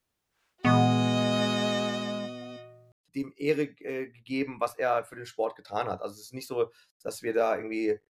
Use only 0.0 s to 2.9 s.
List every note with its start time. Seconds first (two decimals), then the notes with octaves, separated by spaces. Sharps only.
0.65 A#2 E3 G#3 B3 F#4 D#5 C#6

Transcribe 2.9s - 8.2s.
dem Ehre äh, gegeben, was er für den Sport getan hat. Also es ist nicht so, dass wir da irgendwie